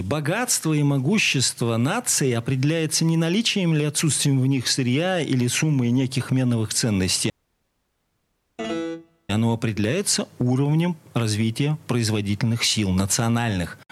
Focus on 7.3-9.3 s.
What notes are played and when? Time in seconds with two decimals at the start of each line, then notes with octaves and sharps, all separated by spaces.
8.59 A2
8.64 A3
8.69 E3